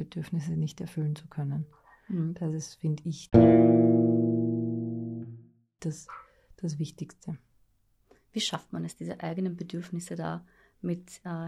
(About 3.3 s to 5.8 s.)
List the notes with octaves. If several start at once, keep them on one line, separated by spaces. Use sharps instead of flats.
A#2 E3